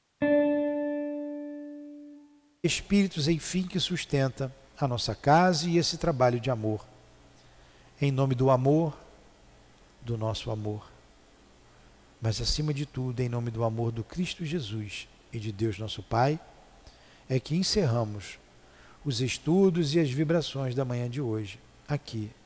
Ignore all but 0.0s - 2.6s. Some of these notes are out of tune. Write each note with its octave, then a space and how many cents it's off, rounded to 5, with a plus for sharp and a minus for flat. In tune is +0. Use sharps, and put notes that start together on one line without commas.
D4 -5